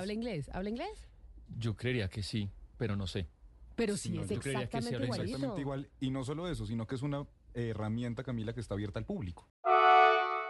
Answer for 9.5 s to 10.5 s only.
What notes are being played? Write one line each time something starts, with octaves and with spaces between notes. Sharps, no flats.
F#4 A4 E5 F#5 D6 D#6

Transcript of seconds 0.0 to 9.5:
habla inglés, ¿habla inglés? Yo creería que sí, pero no sé. Pero sí, No, es creería que exactamente. Exactamente igual. Y no solo eso, sino que es una herramienta, Camila, que está abierta al público.